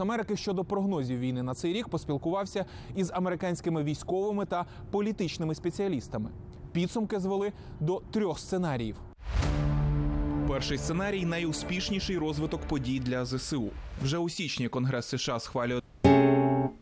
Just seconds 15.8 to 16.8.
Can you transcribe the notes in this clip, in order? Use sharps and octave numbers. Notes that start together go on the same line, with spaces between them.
C3 A3 C#4 G#4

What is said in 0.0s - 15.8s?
Америки щодо прогнозів війни на цей рік поспілкувався із американськими військовими та політичними спеціалістами. Підсумки звели до трьох сценаріїв. Перший сценарій найуспішніший розвиток подій для ЗСУ. Вже у січні Конгрес США схвалює